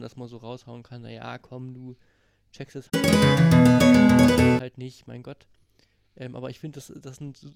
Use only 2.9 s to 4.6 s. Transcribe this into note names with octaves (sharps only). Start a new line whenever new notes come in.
C#4 B4
C#5
G#3 B4
C#3
E3
B2
B3
B2 C#5
G#3
B2
C#5
B3
B4
B2 A4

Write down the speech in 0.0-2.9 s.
das mal so raushauen kann. Naja, komm, du checkst es